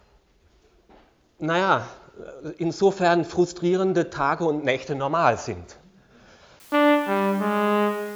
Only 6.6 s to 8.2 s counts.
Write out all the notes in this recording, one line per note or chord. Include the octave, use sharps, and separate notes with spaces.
D4
G3
G#3